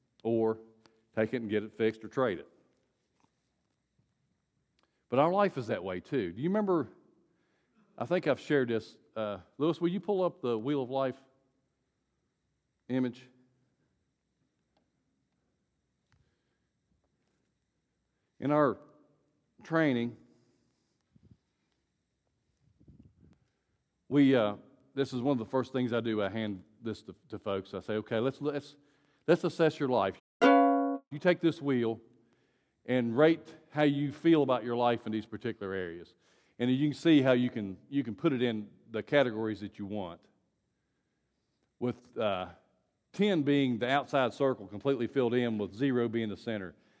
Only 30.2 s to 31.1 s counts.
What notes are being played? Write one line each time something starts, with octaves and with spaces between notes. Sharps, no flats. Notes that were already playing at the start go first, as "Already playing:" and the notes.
C#4 D#4 B4 F5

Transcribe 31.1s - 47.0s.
You take this wheel and rate how you feel about your life in these particular areas. And you can see how you can, you can put it in the categories that you want. With uh, 10 being the outside circle completely filled in, with zero being the center.